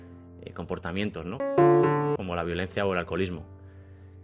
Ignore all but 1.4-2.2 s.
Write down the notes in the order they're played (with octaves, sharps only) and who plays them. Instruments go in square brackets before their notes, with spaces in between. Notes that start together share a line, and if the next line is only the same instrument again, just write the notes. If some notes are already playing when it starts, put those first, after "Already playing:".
Already playing: [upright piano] C#4
[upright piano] D3 [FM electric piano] F4
[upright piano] D3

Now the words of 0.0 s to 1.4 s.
eh, comportamientos, ¿no?